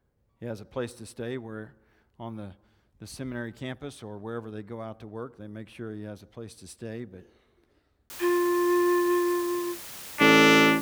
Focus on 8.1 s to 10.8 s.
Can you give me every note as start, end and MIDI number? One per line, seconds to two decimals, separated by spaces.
8.20 9.70 65
10.20 10.78 33
10.20 10.77 62
10.20 10.68 69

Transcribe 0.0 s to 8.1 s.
he has a place to stay where on the, the seminary campus or wherever they go out to work, they make sure he has a place to stay. But,